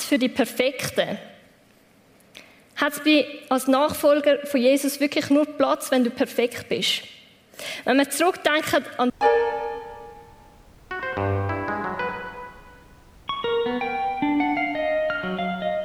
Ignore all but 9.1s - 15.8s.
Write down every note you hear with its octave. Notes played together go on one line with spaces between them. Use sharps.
A4 A#4 D5 G#5
F#4
C5
G2
E4
G#3
F#3
B4
C#6
A#4
B3
G5
D4
F#5
F5
D#5
F6
F#3
F5
D#5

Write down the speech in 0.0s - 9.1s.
für die Perfekten? Hat es als Nachfolger von Jesus wirklich nur Platz, wenn du perfekt bist? Wenn wir zurückdenken an